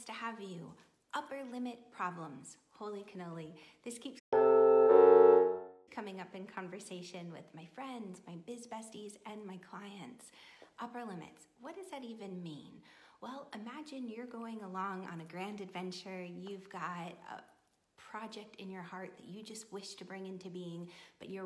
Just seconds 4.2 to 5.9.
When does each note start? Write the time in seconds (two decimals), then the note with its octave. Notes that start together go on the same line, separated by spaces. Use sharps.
4.33 C3 A4
4.89 F#2